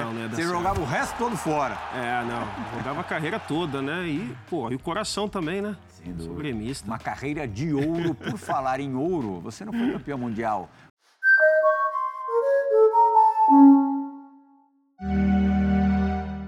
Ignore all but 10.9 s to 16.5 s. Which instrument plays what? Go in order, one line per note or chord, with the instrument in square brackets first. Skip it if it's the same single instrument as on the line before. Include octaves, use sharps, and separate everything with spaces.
[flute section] G6
D#5
C#6
C6
A#4
C#5
A4
A#5
A5
C#4
[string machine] D#2 G3 F#5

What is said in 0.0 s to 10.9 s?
não, não ia dar Você certo. jogava o resto todo fora. É, não. Jogava a carreira toda, né? E, pô, e o coração também, né? Sou gremista. Uma carreira de ouro. Por falar em ouro, você não foi campeão mundial